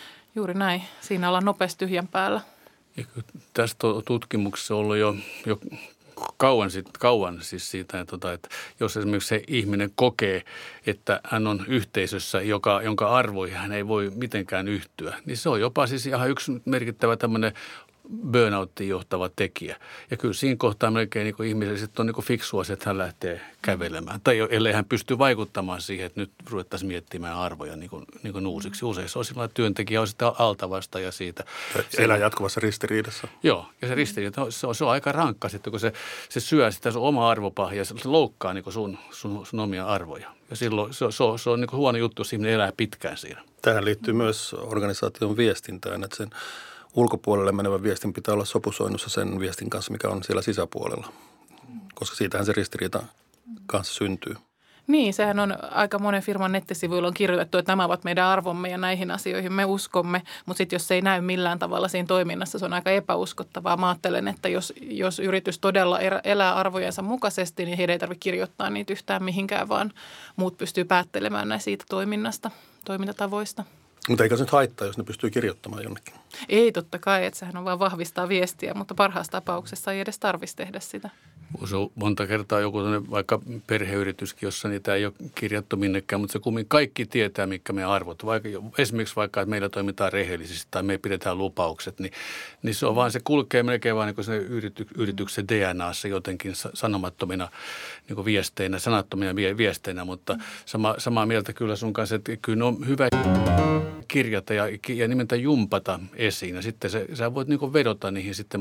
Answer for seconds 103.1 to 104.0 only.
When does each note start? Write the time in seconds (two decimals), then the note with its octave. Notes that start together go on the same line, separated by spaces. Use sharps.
103.12 C3
103.23 F#2
103.35 A2
103.46 F2
103.57 D#3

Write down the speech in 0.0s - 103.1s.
Juuri näin. Siinä ollaan nopeasti tyhjän päällä. tästä on tutkimuksessa ollut jo, jo kauan, sit, kauan siis siitä, että, tota, että jos esimerkiksi se ihminen kokee, että hän on yhteisössä, joka, jonka arvoihin hän ei voi mitenkään yhtyä, niin se on jopa siis ihan yksi merkittävä tämmöinen burnouttiin johtava tekijä. Ja kyllä siinä kohtaa melkein niin ihmiselle sitten on niin fiksua että hän lähtee kävelemään. Tai ellei hän pysty vaikuttamaan siihen, että nyt ruvettaisiin miettimään arvoja niin kuin, niin kuin uusiksi. Usein se on sillä työntekijä on sitä altavasta ja siitä. Elää jatkuvassa ristiriidassa. Joo, ja se ristiriita, se on, se on aika rankka sitten, kun se, se syö sitä sun oma arvopahja ja se loukkaa niin sun, sun, sun omia arvoja. Ja silloin se, se on, se on niin huono juttu, jos ihminen elää pitkään siinä. Tähän liittyy myös organisaation viestintään, että sen– ulkopuolelle menevän viestin pitää olla sopusoinnussa sen viestin kanssa, mikä on siellä sisäpuolella, koska siitähän se ristiriita kanssa syntyy. Niin, sehän on aika monen firman nettisivuilla on kirjoitettu, että nämä ovat meidän arvomme ja näihin asioihin me uskomme, mutta sitten jos se ei näy millään tavalla siinä toiminnassa, se on aika epäuskottavaa. Mä ajattelen, että jos, jos yritys todella elää arvojensa mukaisesti, niin heidän ei tarvitse kirjoittaa niitä yhtään mihinkään, vaan muut pystyy päättelemään näistä siitä toiminnasta, toimintatavoista. Mutta eikä se nyt haittaa, jos ne pystyy kirjoittamaan jonnekin. Ei totta kai, että sehän on vaan vahvistaa viestiä, mutta parhaassa tapauksessa ei edes tarvitsisi tehdä sitä. Se on monta kertaa joku vaikka perheyrityskin, jossa niitä ei ole kirjattu minnekään, mutta se kummin kaikki tietää, mitkä me arvot. Vaikka, esimerkiksi vaikka, että meillä toimitaan rehellisesti tai me pidetään lupaukset, niin, niin se on vaan, se kulkee melkein vaan niin yrity, yrityksen DNAssa jotenkin sanomattomina niin viesteinä, sanattomina viesteinä, mutta sama, samaa mieltä kyllä sun kanssa, että kyllä on hyvä